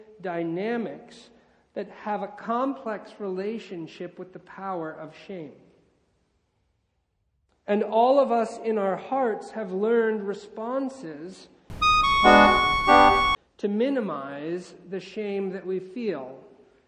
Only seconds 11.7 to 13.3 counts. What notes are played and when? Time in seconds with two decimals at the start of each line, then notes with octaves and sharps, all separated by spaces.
11.82 D#6
12.03 C#6
12.23 G#3 B3 D4 F#4
12.87 B3 D4 G4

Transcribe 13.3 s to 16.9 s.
to minimize the shame that we feel,